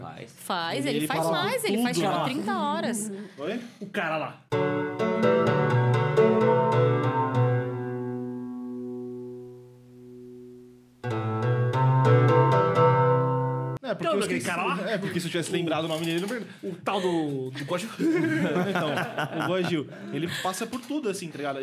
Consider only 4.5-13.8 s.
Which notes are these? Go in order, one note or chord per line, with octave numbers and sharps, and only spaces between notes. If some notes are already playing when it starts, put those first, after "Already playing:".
D3 F#3
F#3 A3
E3 G3
D3 F#3
B2
D3 F#3
F#3 A3
C3 E3
B2 D3
C3
B2
B2
A2
B2
C3
B2 D3
C3 E3
E3 G3
C3 E3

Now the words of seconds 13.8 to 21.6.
É, porque, eu aquele cara lá? é, porque se eu tivesse lembrado o nome dele, não perdi. O tal do, do Gojo. então, o Goagil, ele passa por tudo, assim, tá ligado?